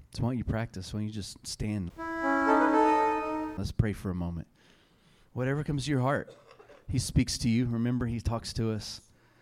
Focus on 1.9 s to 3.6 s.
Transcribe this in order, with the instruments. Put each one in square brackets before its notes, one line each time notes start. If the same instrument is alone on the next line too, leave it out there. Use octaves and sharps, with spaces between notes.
[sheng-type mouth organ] E4
C#4
D#4 A4
B4
A4
D#5
D#4
D#4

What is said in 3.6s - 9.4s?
Let's pray for a moment. Whatever comes to your heart. He speaks to you. Remember, He talks to us.